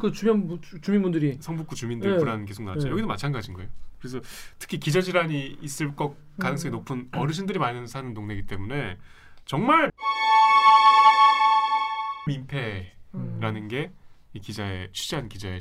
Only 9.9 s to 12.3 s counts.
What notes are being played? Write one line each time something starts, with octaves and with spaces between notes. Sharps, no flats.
A5 C#6